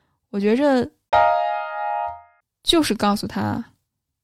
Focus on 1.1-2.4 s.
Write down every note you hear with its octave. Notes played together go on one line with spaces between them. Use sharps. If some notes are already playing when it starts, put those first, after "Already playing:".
D#5 F5 G#5 A#5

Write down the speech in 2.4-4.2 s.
就是告诉她，